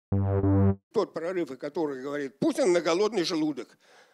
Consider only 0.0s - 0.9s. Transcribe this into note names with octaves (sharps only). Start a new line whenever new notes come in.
G2
G2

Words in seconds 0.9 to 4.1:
тот прорыв, о котором говорит Путин, на голодный желудок.